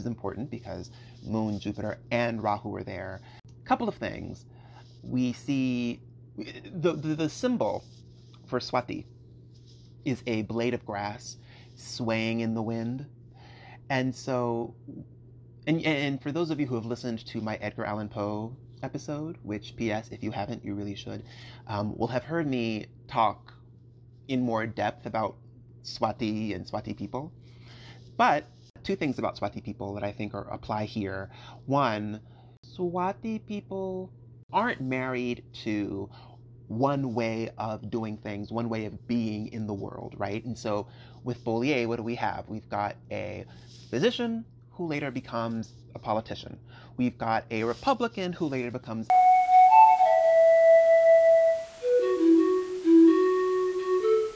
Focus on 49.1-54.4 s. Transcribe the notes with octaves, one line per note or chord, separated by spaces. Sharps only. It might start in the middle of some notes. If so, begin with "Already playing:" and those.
Already playing: F#5
F#5
A5
F#5
F#5
E5
E5
B4
F#4
E4
F#4
E4
F#4
F#4
A4